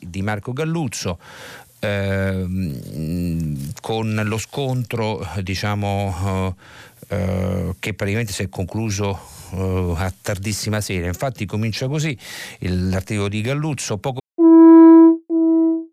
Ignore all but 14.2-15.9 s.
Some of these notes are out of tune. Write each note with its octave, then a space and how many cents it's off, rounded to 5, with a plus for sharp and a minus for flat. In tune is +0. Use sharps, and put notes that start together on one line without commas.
E4 -10
E4 -20